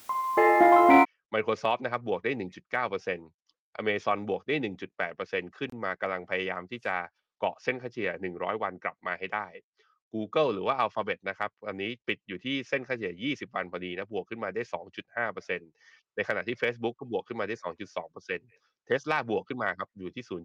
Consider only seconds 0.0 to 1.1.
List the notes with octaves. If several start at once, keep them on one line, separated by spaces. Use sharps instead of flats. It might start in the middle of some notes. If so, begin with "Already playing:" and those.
C6
F4 A4 D#5 G#5 A6 C7
E4 F4 F5
C6 E6
C#4 F#5 A#5 B6 D7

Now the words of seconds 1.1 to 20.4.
Microsoft นะครับบวกได้ 1.9% Amazon บวกได้ 1.8%ขึ้นมากำลังพยายามที่จะ เกาะเส้นค่าเฉลี่ย 100 วันกลับมาให้ได้ Google หรือว่า Alphabet นะครับ อันนี้ปิดอยู่ที่เส้นค่าเฉลี่ย 20 วันพอดีนะบวกขึ้นมาได้ 2.5%ในขณะที่ Facebook ก็บวกขึ้นมาได้ 2.2% Tesla บวกขึ้นมาครับอยู่ที่